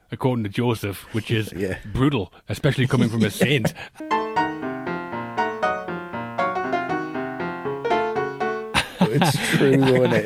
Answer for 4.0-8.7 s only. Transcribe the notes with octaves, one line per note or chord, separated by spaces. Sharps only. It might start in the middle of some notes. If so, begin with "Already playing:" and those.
Already playing: D#4
A3 A5 C6
D#3 F#5 A#5
C3
F3
A#2
A3 F#5 A#5
F#3 D#5 F#5
F3
A#2
F#3 C#5 F5
F#4
C3
F4
D#3 F#4
C3
F3
C#3
A#4
A3 F4 A4
C#3 F#4
A3 F#4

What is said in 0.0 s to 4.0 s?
according to Joseph, which is Yeah. brutal, especially coming from a saint.